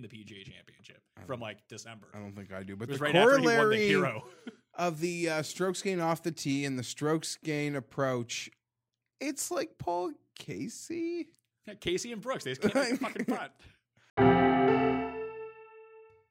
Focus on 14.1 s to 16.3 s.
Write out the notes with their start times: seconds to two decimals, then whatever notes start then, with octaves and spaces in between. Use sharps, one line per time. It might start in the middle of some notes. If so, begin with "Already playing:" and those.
14.17 D2 C3 F3 G4
14.68 A4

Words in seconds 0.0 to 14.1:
the PGA championship from like December. I don't think I do, but the right won the corollary hero. of the uh, strokes gain off the tee and the strokes gain approach, it's like Paul Casey. Yeah, Casey and Brooks, they just can't fucking putt.